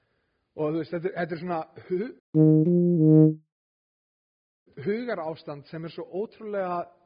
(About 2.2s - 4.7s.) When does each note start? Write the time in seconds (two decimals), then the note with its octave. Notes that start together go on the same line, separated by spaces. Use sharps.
2.35 D#3
2.66 F3
2.97 D#3